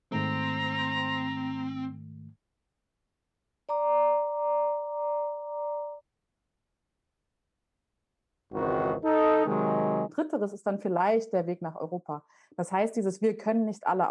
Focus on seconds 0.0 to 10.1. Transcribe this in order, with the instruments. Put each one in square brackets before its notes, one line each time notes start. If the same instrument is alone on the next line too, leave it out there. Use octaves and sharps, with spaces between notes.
[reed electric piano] G#2 D#3 A3 [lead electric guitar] C4 [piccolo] A#5
[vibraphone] D5 A#5 D6
[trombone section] G#1 C#2 D#3 E3 C4 F#4
D#4 A4
C3 D#3 F#3 G#3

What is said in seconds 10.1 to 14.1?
Dritteres ist dann vielleicht der Weg nach Europa. Das heißt, dieses Wir können nicht alle